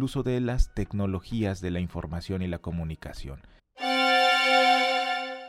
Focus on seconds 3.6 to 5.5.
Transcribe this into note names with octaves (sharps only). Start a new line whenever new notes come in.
C4 F#5 G5 F6 A6